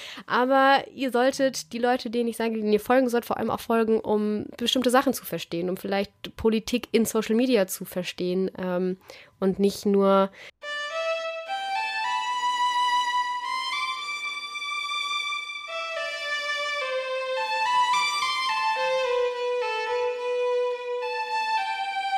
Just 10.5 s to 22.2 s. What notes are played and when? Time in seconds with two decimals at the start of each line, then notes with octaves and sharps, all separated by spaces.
10.64 D5
10.92 E5
11.48 G5
11.76 A5
12.05 B5
13.44 C6
13.72 D6
14.00 D6
14.29 D6
15.69 E5
15.97 D5
16.82 C5
17.37 A5
17.66 B5
17.93 D6
18.22 C6
18.49 A5
18.78 C5
19.06 B4
19.34 B4
19.62 A4
19.89 B4
20.18 B4
20.74 B4
21.02 A5
21.30 A5
21.57 G5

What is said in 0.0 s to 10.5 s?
Aber ihr solltet die Leute, denen ich sage, denen ihr folgen sollt, vor allem auch folgen, um bestimmte Sachen zu verstehen, um vielleicht Politik in Social Media zu verstehen. Ähm, und nicht nur,